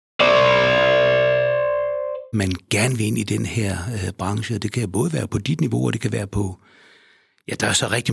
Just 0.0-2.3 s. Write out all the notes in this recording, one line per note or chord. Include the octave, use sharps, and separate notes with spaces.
C5 D5